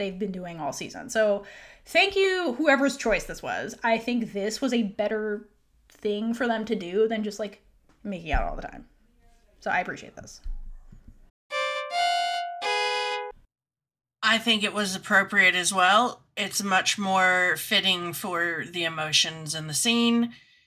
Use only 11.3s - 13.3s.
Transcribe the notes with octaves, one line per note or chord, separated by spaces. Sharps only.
C5 D5
F5 F#5
G#4 B4